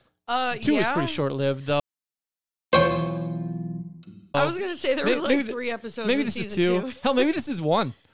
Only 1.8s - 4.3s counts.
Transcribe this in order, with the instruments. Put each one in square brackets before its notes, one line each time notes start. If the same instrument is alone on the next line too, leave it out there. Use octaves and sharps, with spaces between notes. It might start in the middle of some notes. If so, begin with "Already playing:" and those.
[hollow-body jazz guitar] B1 E3 F4 [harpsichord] C5 C#5 G5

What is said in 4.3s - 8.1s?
I was gonna say there May- was like maybe th- three episodes. Maybe this is season two. Hell, maybe this is one.